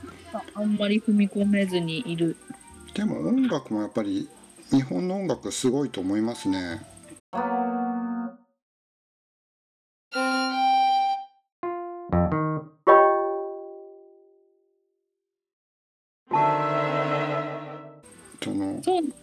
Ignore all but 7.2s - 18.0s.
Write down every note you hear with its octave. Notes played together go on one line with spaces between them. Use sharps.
F#3 A#3 B3
C4 F6
G5
F4
F2
D#3
F4 G4 C#5 D#5 G5 B5
D3 D#3 C4 F#4 E5 A5 C#6